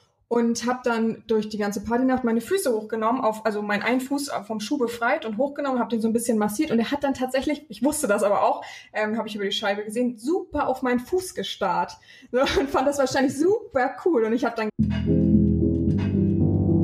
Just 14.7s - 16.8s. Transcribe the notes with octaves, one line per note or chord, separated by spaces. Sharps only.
E1
E2 E3 G#3 C4
E1
E2 E3 G#3 C4
G1
G2 E3
G1
E3